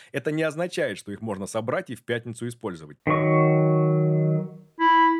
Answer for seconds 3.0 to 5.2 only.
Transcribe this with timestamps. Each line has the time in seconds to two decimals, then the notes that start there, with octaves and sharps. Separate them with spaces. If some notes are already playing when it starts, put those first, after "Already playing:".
3.07 D#3 F#3 C#6
4.79 E4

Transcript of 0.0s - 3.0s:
это не означает, что их можно собрать и в пятницу использовать.